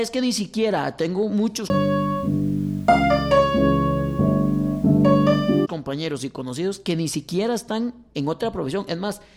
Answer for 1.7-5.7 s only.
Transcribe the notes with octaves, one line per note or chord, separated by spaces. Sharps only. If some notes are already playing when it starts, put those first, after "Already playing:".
Already playing: G1 G2 D3 C#5
G1 G2 D3
C#2 C#3 E3 F5
D5
C#5
C#2 C#3 E3
G1 G2 D3 A3
G1 G2 D3 A3
C#5
D5
D3 G3 D4 F4